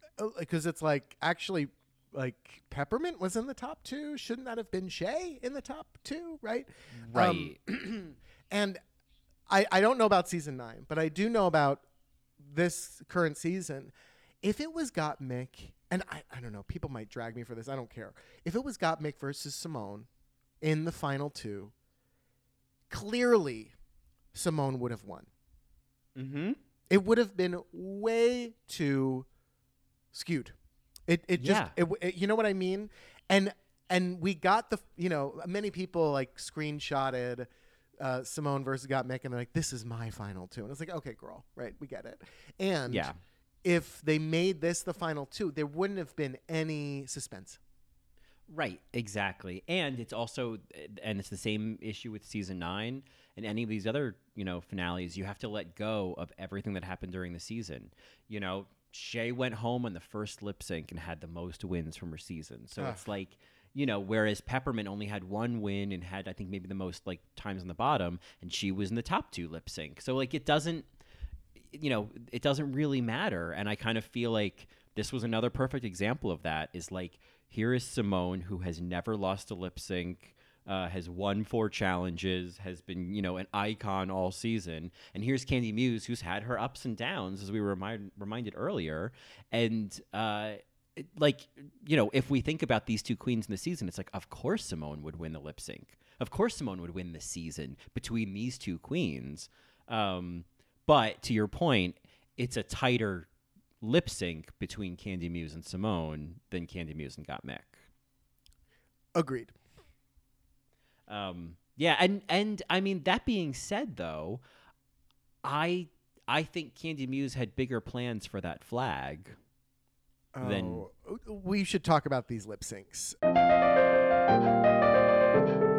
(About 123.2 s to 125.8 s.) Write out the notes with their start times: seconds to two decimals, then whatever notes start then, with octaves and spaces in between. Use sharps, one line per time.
123.23 F3 C4 F4 D#5
123.36 F5
123.49 D#5
123.62 D5
123.76 C5
123.93 C5
124.11 F5
124.28 A#2 G3 A#3 G5
124.46 F5
124.64 D#5
124.82 D5
124.94 C5
125.08 D5
125.20 C5
125.34 C3 D#3 G3 A4
125.61 A4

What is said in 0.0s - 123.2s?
because it's like actually like Peppermint was in the top two. Shouldn't that have been Shea in the top two? Right, Um, Right. and I, I don't know about season nine, but I do know about this current season. If it was Gottmik, and I, I don't know, people might drag me for this. I don't care. If it was Gottmik versus Symone in the final two, clearly Symone would have won. mm-hmm. It would have been way too skewed. It it just Yeah. it, it- you know what I mean? And and we got the you know many people like screenshotted uh, Symone versus Gottmik and they're like this is my final two and it's like okay girl right we get it and Yeah. if they made this the final two there wouldn't have been any suspense. Right, exactly. And it's also and it's the same issue with season 9 and any of these other, you know, finales, you have to let go of everything that happened during the season. You know, Shea went home on the first lip sync and had the most wins from her season. So it's like, you know, whereas Peppermint only had one win and had I think maybe the most like times on the bottom and she was in the top 2 lip sync. So like it doesn't you know, it doesn't really matter. And I kind of feel like this was another perfect example of that. Is like here is Symone who has never lost a lip sync. Uh, has won four challenges, has been you know an icon all season, and here's Kandy Muse who's had her ups and downs as we were remind, reminded earlier, and uh, like you know if we think about these two queens in the season, it's like of course Symone would win the lip sync, of course Symone would win the season between these two queens, um, but to your point, it's a tighter lip sync between Kandy Muse and Symone than Kandy Muse and Gottmik. Agreed. Um, yeah, and and I mean that being said, though, I I think Kandy Muse had bigger plans for that flag. Than Oh, we should talk about these lip syncs.